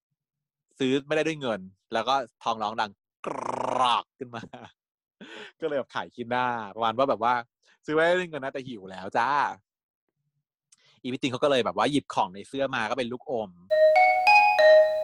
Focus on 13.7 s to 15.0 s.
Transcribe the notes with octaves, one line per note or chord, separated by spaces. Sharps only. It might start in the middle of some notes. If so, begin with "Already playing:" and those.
Already playing: D#5
F#5
G#5
D#5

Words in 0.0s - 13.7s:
ซื้อไม่ได้ด้วยเงินแล้วก็ทองร้องดังกรอกขึ้นมาก็เลยแบบขายคิดหน้าประมาณว่าแบบว่าซื้อไม่ได้ด้วยเงินนะแต่หิวแล้วจ้าอีพิติงเขาก็เลยแบบว่าหยิบของในเสื้อมาก็เป็นลูกอม